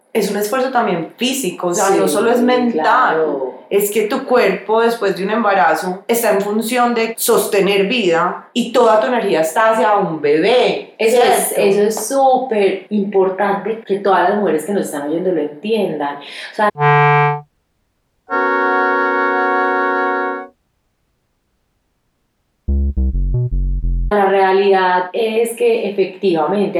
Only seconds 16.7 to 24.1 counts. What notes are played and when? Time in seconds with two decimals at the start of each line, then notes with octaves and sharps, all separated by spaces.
16.78 D3
18.30 B3 C#4 F#4 A#4 C#5 F#5
22.68 C#2
22.97 C2
23.13 F#1
23.34 B2
23.51 F#1
23.83 F1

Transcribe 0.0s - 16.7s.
es un esfuerzo también físico, o sea, no solo es mental es que tu cuerpo después de un embarazo está en función de sostener vida y toda tu energía está hacia un bebé. Eso es, eso es súper importante que todas las mujeres que nos están oyendo lo entiendan. O sea,